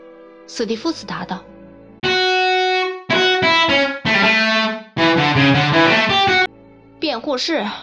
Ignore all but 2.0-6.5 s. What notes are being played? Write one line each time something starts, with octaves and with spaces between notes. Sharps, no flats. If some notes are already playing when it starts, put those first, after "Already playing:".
F#4
E4
F#4
E4
C#4
A3
G3
A3
E3
D3
C#3
D3
E3
G3
A3
G4
F#4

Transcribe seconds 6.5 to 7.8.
辩护士